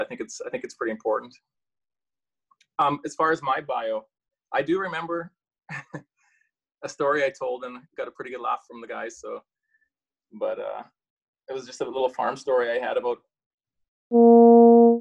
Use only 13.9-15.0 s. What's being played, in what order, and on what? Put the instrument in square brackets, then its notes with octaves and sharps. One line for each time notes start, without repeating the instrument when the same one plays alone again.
[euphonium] A#3